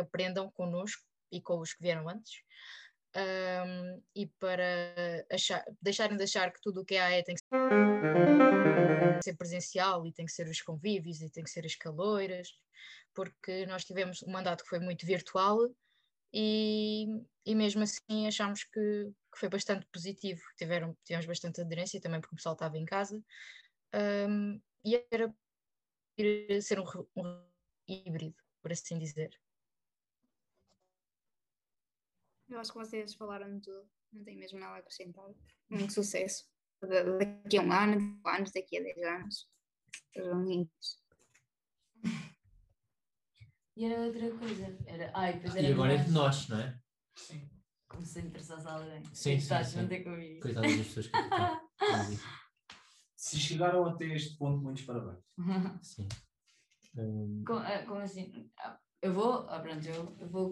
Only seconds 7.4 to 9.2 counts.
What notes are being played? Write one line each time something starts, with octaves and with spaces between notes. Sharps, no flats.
C4
G#3
D#3
F3
D4
C4
G3
D#3
F3
D#3
F3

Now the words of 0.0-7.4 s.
aprendam connosco e com os que vieram antes. Ahm, e para achar, deixarem de achar que tudo o que é AE tem que